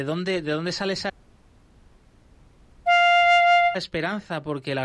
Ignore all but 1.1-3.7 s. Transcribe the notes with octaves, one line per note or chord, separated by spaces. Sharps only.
F5